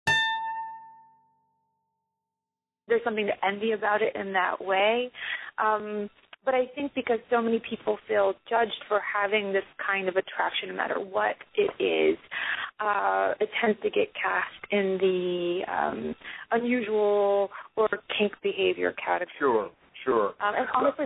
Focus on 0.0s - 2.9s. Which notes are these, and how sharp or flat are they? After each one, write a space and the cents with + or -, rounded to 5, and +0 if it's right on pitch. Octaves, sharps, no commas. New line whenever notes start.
A5 +30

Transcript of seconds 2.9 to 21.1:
there's something to envy about it in that way. Um, but I think because so many people feel judged for having this kind of attraction, no matter what it is, uh, it tends to get cast in the um, unusual or kink behavior category. Sure. Sure. Um, and honestly,